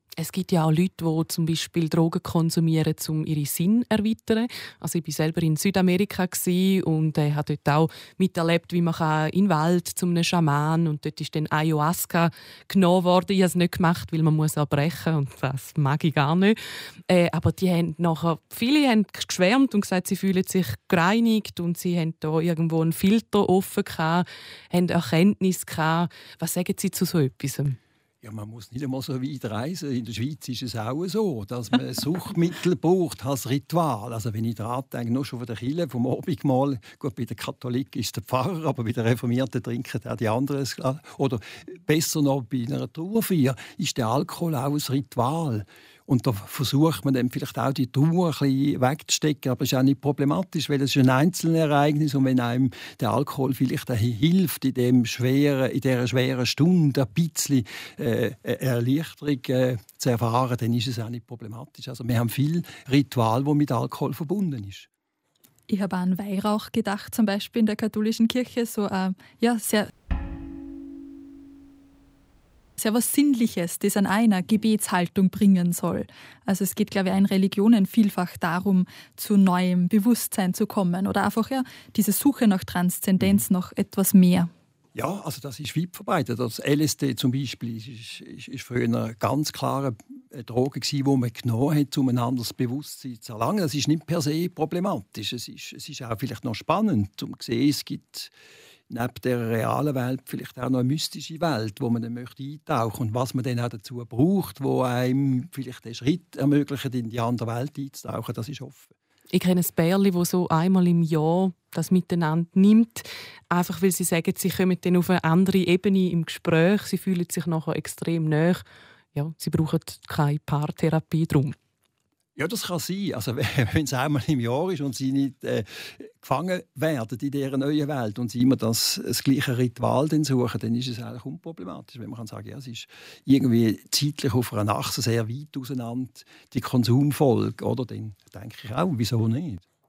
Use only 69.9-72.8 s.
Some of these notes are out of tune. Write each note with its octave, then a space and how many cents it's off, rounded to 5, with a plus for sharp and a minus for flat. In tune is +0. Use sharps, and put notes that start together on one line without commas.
C#4 +0 E4 -10